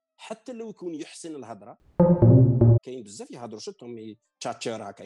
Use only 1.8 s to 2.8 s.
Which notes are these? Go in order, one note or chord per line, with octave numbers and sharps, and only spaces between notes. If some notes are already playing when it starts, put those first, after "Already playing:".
F3
A#2
C3
A#2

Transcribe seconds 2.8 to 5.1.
كاين بزاف يهضروا شفتهم تشاتشر هكا.